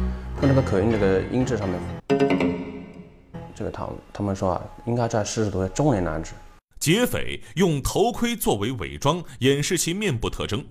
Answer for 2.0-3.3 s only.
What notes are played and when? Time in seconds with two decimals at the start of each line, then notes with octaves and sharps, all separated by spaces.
2.10 C#3
2.20 C#3
2.30 F#2
2.41 F2